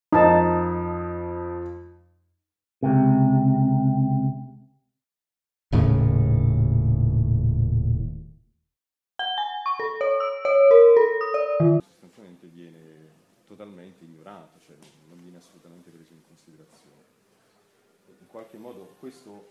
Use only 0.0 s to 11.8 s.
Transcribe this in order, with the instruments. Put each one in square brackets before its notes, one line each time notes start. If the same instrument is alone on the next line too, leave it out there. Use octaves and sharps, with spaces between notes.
[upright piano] F2 F3 [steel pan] D#4 A5
[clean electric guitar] C#2 C3
[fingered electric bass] D#1 D#2 A2 C#3
[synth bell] F#5
G#5
C#6
A4
C#5
E6
C#5
A#4
A4
D#6
D5
D#3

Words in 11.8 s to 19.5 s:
sostanzialmente viene totalmente ignorato, cioè non viene assolutamente preso in considerazione. in qualche modo questo...